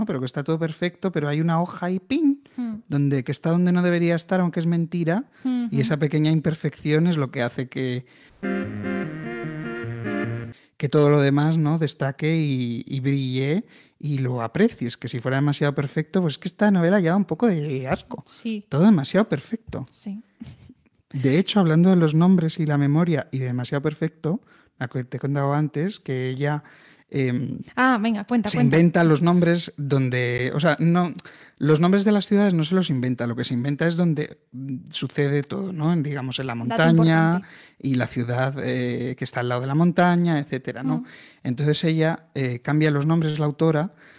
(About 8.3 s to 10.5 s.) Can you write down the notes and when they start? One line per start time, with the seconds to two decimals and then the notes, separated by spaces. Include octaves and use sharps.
8.43 G3 C4 F4
8.64 G#2
8.83 G3 C4 F4
9.04 D#3
9.23 A#3 F4
9.43 D#3
9.64 A#3 F4
9.83 A#2
10.04 G#3 D4 F4
10.24 A#2